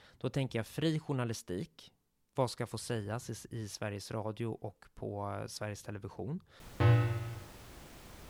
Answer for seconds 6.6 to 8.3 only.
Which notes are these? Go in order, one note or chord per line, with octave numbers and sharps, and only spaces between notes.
G2 A#2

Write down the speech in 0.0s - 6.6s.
Då tänker jag fri journalistik. Vad ska få sägas i, i Sveriges Radio och på Sveriges Television?